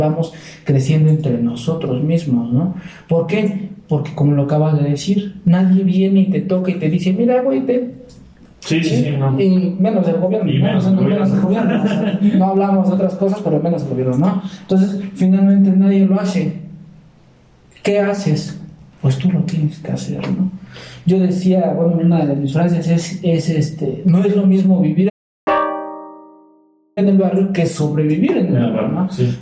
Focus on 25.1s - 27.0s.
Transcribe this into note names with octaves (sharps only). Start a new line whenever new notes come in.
D#4 G4 C#5 D5